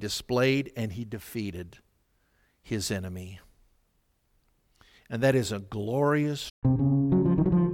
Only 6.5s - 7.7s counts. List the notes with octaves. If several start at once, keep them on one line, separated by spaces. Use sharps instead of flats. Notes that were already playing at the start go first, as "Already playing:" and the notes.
C3
C#3
F#3
F3
D#3
F#3
F3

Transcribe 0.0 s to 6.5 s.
displayed, and he defeated his enemy. And that is a glorious